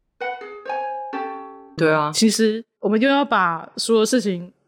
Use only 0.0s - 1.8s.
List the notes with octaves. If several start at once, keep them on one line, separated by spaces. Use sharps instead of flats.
B4 F#5
G#4
C5 C#5 G#5
C#4 G4 A4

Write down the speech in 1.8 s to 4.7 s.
对啊，其实我们就要把所有事情